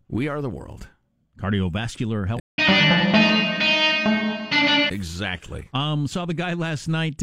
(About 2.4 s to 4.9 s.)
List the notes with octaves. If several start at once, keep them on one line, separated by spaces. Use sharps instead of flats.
D#4
G3 D4
D#3
F3
G3
A3 D#4
D#4
A3
D4
D4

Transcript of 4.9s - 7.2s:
Exactly. Um, saw the guy last night.